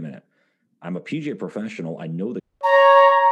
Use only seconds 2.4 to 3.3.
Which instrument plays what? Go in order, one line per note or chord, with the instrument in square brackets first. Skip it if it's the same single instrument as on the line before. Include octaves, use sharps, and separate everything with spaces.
[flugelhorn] C#5 [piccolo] A#5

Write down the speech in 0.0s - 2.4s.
minute, I'm a PGA professional. I know the